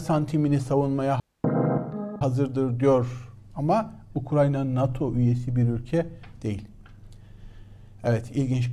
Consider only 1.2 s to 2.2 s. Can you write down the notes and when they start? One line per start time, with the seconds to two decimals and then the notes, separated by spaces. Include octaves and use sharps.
1.44 C3 D#3 E3 G#3 A#3 C4
1.92 G#3